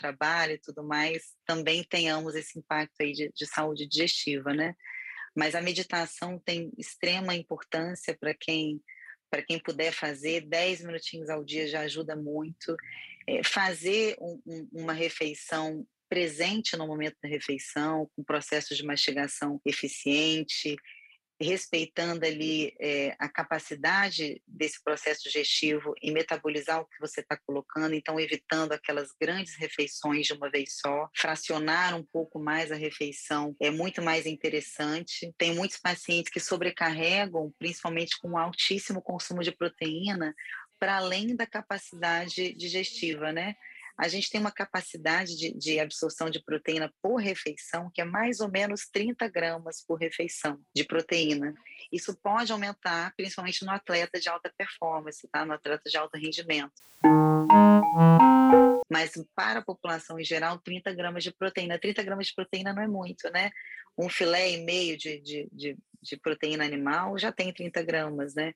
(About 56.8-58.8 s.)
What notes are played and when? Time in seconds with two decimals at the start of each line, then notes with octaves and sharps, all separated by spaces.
57.04 D#3 D#4 G5
57.50 G#3 A#5
57.83 G#5
57.95 E3
58.19 C4 A#5
58.50 B4 G#5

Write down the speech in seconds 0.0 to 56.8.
trabalho e tudo mais, também tenhamos esse impacto aí de, de saúde digestiva, né? Mas a meditação tem extrema importância para quem para quem puder fazer, 10 minutinhos ao dia já ajuda muito. É, fazer um, um, uma refeição presente no momento da refeição, com processo de mastigação eficiente, respeitando ali é, a capacidade desse processo digestivo em metabolizar o que você está colocando, então evitando aquelas grandes refeições de uma vez só, fracionar um pouco mais a refeição é muito mais interessante. Tem muitos pacientes que sobrecarregam, principalmente com altíssimo consumo de proteína, para além da capacidade digestiva, né? A gente tem uma capacidade de, de, absorção de proteína por refeição que é mais ou menos 30 gramas por refeição de proteína. Isso pode aumentar, principalmente no atleta de alta performance, tá? no atleta de alto rendimento.